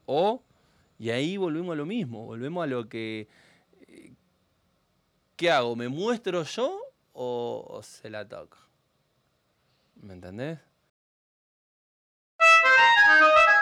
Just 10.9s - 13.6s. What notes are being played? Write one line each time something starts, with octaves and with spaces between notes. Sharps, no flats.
E5
C5
A#5
G#5
D#4
D#5
E5
G#5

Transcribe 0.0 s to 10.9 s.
O. Y ahí volvemos a lo mismo. Volvemos a lo que ¿qué hago? ¿Me muestro yo o, se la toco? ¿Me entendés?